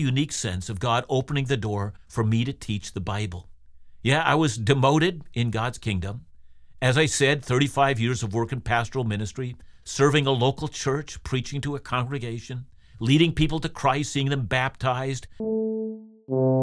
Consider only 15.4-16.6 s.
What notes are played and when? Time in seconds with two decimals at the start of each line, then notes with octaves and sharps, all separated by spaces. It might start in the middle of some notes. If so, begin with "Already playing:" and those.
Already playing: A3
16.30 C3